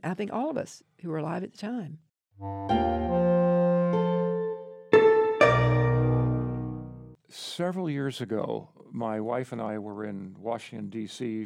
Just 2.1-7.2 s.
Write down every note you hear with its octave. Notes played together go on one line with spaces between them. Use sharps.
G2
D#2 A#3 F4 G5
F3
A4
A4
B1 B2 D#3 A#4 D5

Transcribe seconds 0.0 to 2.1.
I think all of us who were alive at the time.